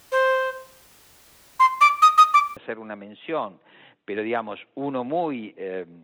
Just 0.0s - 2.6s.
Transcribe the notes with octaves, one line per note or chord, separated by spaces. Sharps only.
C5
C6
D6
D#6
D#6
D6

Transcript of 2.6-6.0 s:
hacer una mención, pero digamos, uno muy eh,